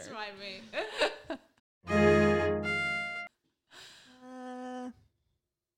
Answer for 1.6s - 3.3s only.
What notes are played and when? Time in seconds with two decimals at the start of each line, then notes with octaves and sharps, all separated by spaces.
1.88 F2 D#3 G#3 F4 G#4 D#5
2.64 F5